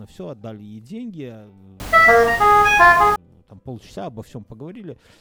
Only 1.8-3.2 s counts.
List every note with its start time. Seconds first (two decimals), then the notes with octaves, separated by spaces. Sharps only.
1.93 E5
2.08 A#3
2.27 A#5
2.40 G#4
2.65 G#5
2.79 F4
3.00 G#4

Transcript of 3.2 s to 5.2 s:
там полчаса обо всем поговорили,